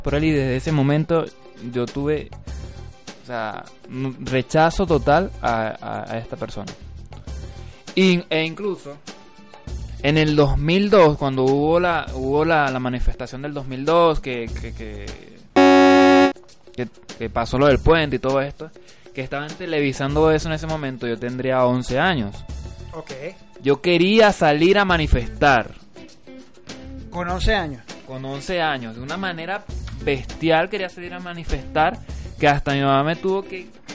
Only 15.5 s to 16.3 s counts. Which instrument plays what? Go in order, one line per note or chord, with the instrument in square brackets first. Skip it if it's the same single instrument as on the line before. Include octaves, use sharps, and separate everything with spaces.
[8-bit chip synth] C#4 F#4